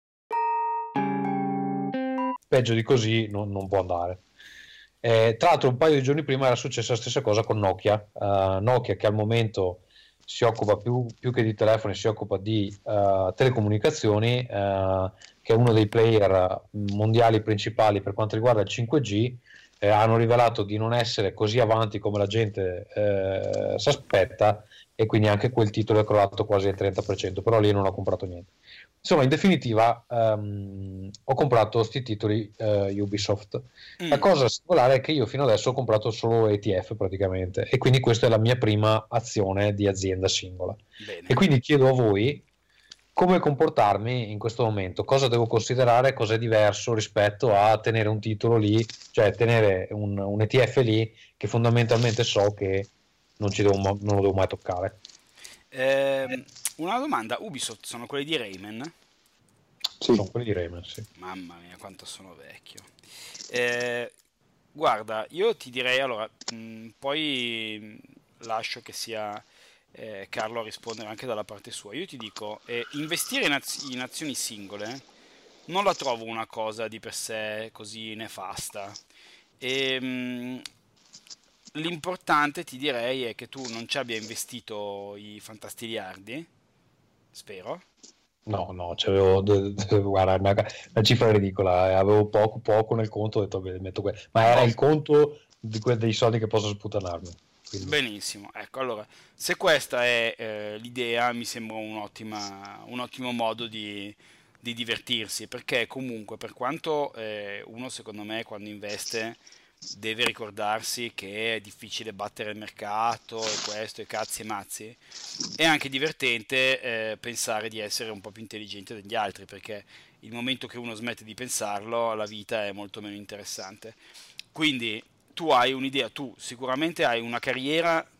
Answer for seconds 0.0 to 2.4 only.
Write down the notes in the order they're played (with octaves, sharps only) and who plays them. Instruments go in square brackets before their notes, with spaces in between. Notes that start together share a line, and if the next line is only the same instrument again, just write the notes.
[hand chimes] A4 A#5
[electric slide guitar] C#3 G3 [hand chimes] G#5
[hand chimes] G5
[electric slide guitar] C4
[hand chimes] B5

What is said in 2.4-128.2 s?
peggio di così non, non può andare. Eh, tra l'altro, un paio di giorni prima era successa la stessa cosa con Nokia. Uh, Nokia, che al momento si occupa più, più, che di telefoni, si occupa di uh, telecomunicazioni, uh, che è uno dei player mondiali principali per quanto riguarda il 5G. Eh, hanno rivelato di non essere così avanti come la gente eh, si aspetta e quindi anche quel titolo è crollato quasi al 30%, però lì non ho comprato niente. Insomma, in definitiva, um, ho comprato questi titoli uh, Ubisoft. Mm. La cosa singolare è che io fino adesso ho comprato solo ETF praticamente, e quindi questa è la mia prima azione di azienda singola. Bene. E quindi chiedo a voi come comportarmi in questo momento, cosa devo considerare, cosa è diverso rispetto a tenere un titolo lì, cioè tenere un, un ETF lì che fondamentalmente so che non, devo, non lo devo mai toccare. Eh, una domanda, Ubisoft sono quelli di Rayman? Sì. Sono quelli di Rayman, sì. Mamma mia, quanto sono vecchio. Eh, guarda, io ti direi allora, mh, mm, poi lascio che sia eh, Carlo a rispondere anche dalla parte sua. Io ti dico, eh, investire in, az- in azioni singole non la trovo una cosa di per sé così nefasta. E, mh, mm, L'importante ti direi è che tu non ci abbia investito i fantastiliardi, spero. No, no, c'avevo, guarda, una, una cifra ridicola, eh, avevo poco, poco nel conto, ho detto, beh, metto que- ma era il conto di que- dei soldi che posso sputanarmi. Quindi. Benissimo, ecco, allora, se questa è eh, l'idea, mi sembra un, un ottimo modo di, di, divertirsi, perché comunque per quanto eh, uno secondo me quando investe deve ricordarsi che è difficile battere il mercato e questo e cazzi e mazzi, è anche divertente eh, pensare di essere un po' più intelligente degli altri, perché il momento che uno smette di pensarlo la vita è molto meno interessante. Quindi tu hai un'idea, tu sicuramente hai una carriera